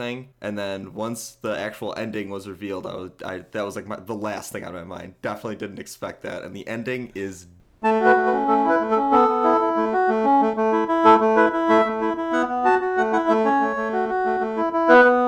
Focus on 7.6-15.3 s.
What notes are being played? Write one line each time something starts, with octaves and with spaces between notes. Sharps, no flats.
A3 A5
F#4
B4
A3
B4
C#4
A3 A4
E4 B4
A3
A4
C#4
B3 A4
B3
E4
E4
A3
F#4
A3
C#4
A3
A3
E4
E4
A3 A4
A3
E4 B4
E4
A3 E5
A3
E4
E4
B3 F#5
B3
F#4 A5
F#4
A3 F#5
E4 F#5
A3 E5
C#4 C#5
A3
A3
F#4
F#4
A3
A3
E4
E4
B3 B4
B3